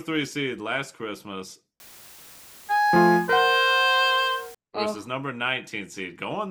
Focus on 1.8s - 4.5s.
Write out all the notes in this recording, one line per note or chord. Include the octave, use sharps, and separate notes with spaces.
G#5
F3 A3 F4
A#4 C5 F#5